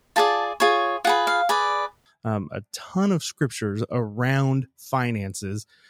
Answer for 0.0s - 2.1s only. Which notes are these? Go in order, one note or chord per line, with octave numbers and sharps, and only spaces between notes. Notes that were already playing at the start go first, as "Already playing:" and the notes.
F4 G#4 D5 A5
F4 G#4 C#5
F4 G#4 B4 F#5
F5
G#4 B4 D5